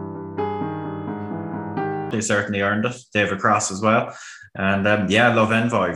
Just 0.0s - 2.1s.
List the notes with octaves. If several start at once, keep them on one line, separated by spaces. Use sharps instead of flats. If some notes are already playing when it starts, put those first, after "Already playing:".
Already playing: G2 E3
G2
G2 G#4
D#3
G2
G#2
E3
G#2
D#3 G4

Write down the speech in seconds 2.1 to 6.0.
They certainly earned it. David Cross as well. And um, yeah, love Envoy.